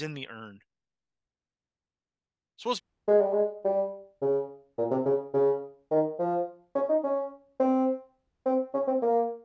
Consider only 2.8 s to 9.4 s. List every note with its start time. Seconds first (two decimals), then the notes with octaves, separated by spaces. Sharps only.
3.08 G#3
3.21 G3
3.33 G#3
3.64 G3
4.21 C#3
4.78 A#2
4.91 C3
5.05 C#3
5.34 C#3
5.91 D#3
6.19 F3
6.75 C#4
6.89 D#4
7.04 C#4
7.60 C4
8.46 C4
8.74 C#4
8.87 C4
9.02 A#3